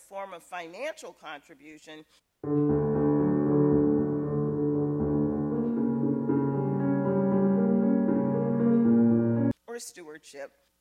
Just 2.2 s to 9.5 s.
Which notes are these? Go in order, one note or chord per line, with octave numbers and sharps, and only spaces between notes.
D3
D2
D2
F#3
D3
D2
D2
D3
D3
D3
D2
D3
A#3
C#3
C#3
C#3
G3
C#4
G3
G3
A#3
C#4
C#3
A#3
A#3
A#2
A#2
C#4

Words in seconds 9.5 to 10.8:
or stewardship